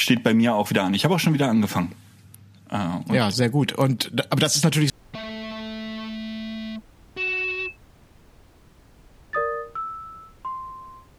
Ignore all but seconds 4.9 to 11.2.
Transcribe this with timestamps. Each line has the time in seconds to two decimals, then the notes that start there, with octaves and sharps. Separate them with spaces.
5.15 A3 E5
7.17 F#4 E7
9.33 A#4 D5 D#6 A6
9.75 E6
10.45 C6